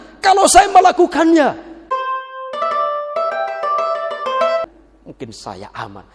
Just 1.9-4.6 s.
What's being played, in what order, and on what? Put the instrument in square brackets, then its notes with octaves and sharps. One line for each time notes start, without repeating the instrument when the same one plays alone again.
[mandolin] C5
D5
E5
D5
E5
G5
E5
D5
E5
D5
D5
C5
E5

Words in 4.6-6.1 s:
mungkin saya aman.